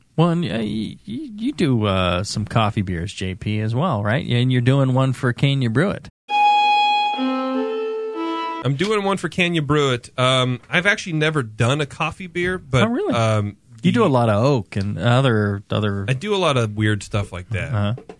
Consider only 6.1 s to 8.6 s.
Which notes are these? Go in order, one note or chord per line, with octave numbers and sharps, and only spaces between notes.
G#5
C4
A4
E4